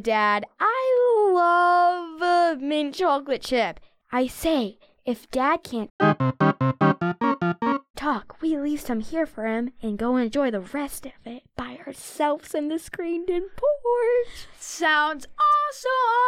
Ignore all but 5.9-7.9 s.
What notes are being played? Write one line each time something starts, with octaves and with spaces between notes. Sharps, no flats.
D#3 G#3 D#4 G4
C3
D#3 G3 C#4
C3
D#3 G3 C#4
F3
A#3 C#4
F3
A#3 C#4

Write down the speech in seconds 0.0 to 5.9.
Dad. I love uh, mint chocolate chip. I say, if Dad can't